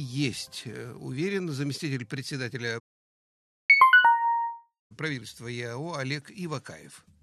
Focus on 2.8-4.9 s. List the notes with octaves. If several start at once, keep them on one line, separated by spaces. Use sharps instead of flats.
C#7
C6
F#6
A#5